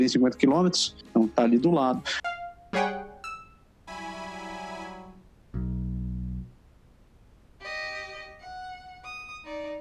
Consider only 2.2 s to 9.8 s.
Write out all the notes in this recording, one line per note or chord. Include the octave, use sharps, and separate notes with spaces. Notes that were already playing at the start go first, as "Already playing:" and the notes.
F5
G3 G#4 C#5 F#5 G5
E6
F#3 G3 E4 G#5 B5
B1
G4 D#5
F#5
D#6
D#4 D5